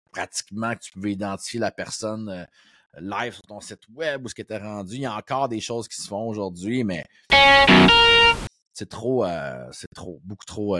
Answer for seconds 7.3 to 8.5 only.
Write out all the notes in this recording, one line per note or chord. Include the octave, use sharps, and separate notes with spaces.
C#4
F#2 B2
A#4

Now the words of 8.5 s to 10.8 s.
c'est trop, c'est trop, beaucoup trop.